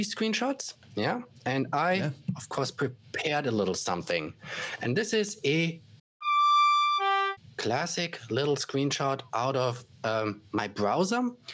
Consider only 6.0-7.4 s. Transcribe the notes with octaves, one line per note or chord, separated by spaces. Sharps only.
D6
G4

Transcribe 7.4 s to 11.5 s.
classic little screenshot out of um, my browser.